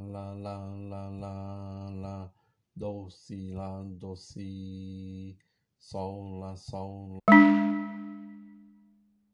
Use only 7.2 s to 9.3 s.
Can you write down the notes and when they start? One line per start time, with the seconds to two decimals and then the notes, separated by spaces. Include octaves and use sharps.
7.28 G#3 D4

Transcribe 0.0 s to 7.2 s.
lá, lá, lá, lá, lá. Do, si, lá, do, si. sol la sol